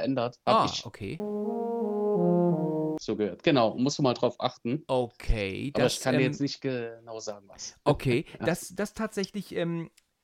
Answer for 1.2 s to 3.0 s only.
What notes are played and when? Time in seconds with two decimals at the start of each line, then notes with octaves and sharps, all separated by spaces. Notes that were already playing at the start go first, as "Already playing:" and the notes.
Already playing: G#3
1.46 A#3
1.82 G#3
2.16 F3
2.52 D#3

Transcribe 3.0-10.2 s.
so gehört. Genau, musst du mal drauf achten. Okay. Aber das, ich kann ähm, dir jetzt nicht genau sagen, was. Okay, ja. das, das tatsächlich, ähm,